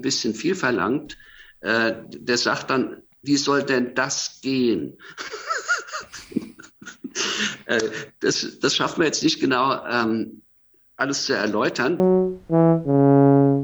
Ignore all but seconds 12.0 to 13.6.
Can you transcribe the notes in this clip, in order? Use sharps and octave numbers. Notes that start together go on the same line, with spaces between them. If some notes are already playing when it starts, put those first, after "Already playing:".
Already playing: F#3
E3
C#3